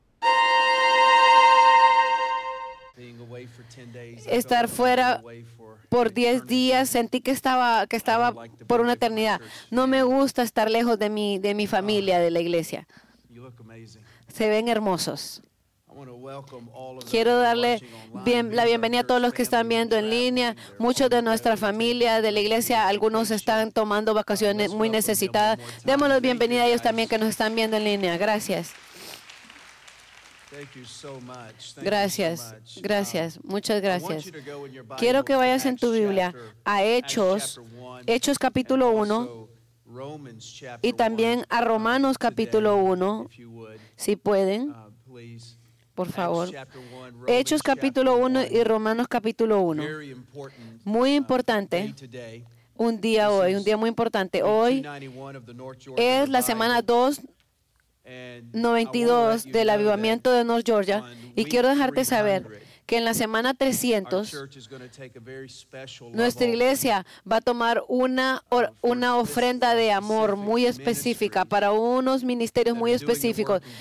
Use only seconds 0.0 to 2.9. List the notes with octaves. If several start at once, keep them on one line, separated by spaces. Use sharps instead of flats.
C5 A#5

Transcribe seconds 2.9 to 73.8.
Being away for 10 days, I Estar fuera por 10 eternity. días sentí que estaba que estaba por una eternidad. No me gusta estar lejos de mi de mi familia, de la iglesia. Se ven hermosos. Quiero darle bien- la bienvenida a todos los que están viendo en línea, muchos de nuestra familia de la iglesia, algunos están tomando vacaciones muy necesitadas. Démosles bienvenida a ellos también que nos están viendo en línea. Gracias, gracias, much. gracias, Um, muchas gracias. Quiero que vayas en tu Biblia a Hechos, Hechos capítulo and 1 also Romans chapter y también a Romanos capítulo 1, if you would, si pueden, uh, por favor. Hechos capítulo chapter 1 one. y Romanos capítulo 1. Very important, Muy uh, importante. Un día hoy, un día muy importante. Hoy 291 of the North Georgia es la semana Revival. 292 And I wanna let you del know avivamiento de North Georgia y quiero dejarte 300, saber que en la semana our 300 church is gonna take a very special love nuestra iglesia va a tomar una, una ofrenda de amor muy específica para unos ministerios muy específicos